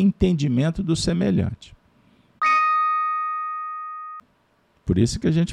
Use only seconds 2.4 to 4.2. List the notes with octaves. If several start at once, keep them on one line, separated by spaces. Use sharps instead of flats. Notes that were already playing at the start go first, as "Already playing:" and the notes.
D#6 A#6 C#7 D#7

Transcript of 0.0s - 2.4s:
entendimento do semelhante.